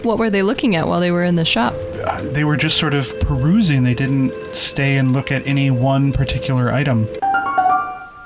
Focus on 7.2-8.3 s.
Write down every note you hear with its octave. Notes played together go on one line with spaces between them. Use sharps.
G5
F6
C#6
F#5
D6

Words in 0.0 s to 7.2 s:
What were they looking at while they were in the shop? Uh, they were just sort of perusing. They didn't stay and look at any one particular item."